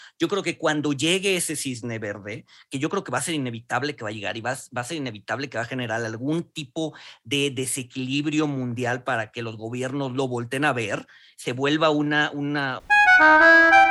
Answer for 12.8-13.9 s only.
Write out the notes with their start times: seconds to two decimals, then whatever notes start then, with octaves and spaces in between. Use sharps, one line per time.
12.90 G#5
13.07 F#5
13.20 D#4
13.40 E4
13.72 G5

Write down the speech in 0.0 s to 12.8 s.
Yo creo que cuando llegue ese cisne verde, que yo creo que va a ser inevitable que va a llegar y va, va a ser inevitable que va a generar algún tipo de desequilibrio mundial para que los gobiernos lo volten a ver, se vuelva una, una,